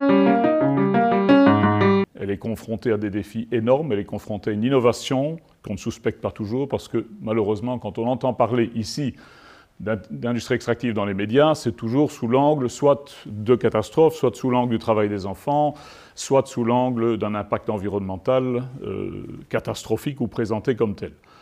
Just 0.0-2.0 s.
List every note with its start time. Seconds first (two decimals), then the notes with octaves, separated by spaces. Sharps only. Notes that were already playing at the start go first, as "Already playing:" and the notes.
Already playing: C#4
0.09 G3
0.26 A#3
0.44 D#4
0.61 C#3
0.77 G3
0.94 A#3
1.11 G3
1.29 C#4
1.46 G#2
1.63 G#2
1.81 G3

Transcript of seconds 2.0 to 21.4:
Elle est confrontée à des défis énormes, elle est confrontée à une innovation qu'on ne suspecte pas toujours, parce que malheureusement, quand on entend parler ici d'industrie extractive dans les médias, c'est toujours sous l'angle soit de catastrophe, soit sous l'angle du travail des enfants, soit sous l'angle d'un impact environnemental euh, catastrophique ou présenté comme tel.